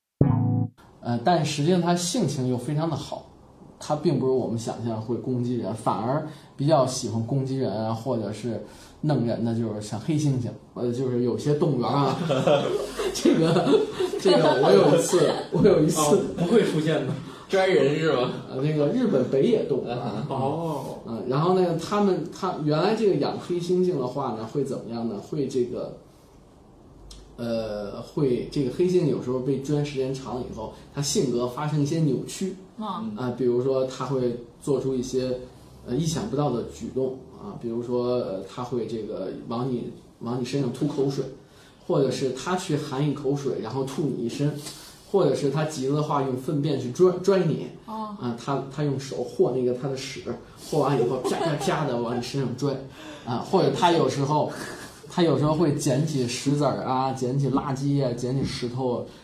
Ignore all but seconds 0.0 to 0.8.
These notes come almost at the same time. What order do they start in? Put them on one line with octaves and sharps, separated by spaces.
C#3 E3 B3 A2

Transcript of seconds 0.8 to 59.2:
呃，但实际上它性情又非常的好，它并不是我们想象会攻击人，反而比较喜欢攻击人啊，或者是弄人的，就是像黑猩猩，呃，就是有些动物园啊，这个这个我有一次，我有一次，哦，不会出现的。拽人是吧？呃，那个日本北野动啊，哦，嗯，然后呢，他们他原来这个养黑猩猩的话呢，会怎么样呢？会这个，呃，会这个黑猩猩有时候被圈时间长了以后，它性格发生一些扭曲啊啊、比如说它会做出一些呃意想不到的举动啊，比如说呃他会这个往你往你身上吐口水，或者是它去含一口水然后吐你一身。或者是它急了的话，用粪便去拽拽你，啊啊，他他用手和那个它的屎，和完以后啪啪啪的往你身上拽，啊，或者它有时候，他有时候会捡起石子儿啊，捡起垃圾啊，捡起石头，